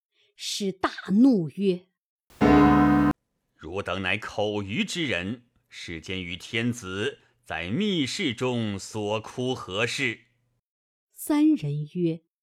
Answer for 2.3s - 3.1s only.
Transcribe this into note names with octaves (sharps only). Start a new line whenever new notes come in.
D2 D3 G#3 B3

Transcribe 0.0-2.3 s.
师大怒曰